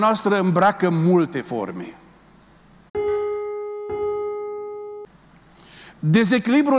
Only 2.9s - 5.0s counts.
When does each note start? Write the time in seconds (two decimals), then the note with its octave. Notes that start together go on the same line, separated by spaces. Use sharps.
2.95 G#4
3.90 G#4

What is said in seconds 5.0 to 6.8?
Dezechilibru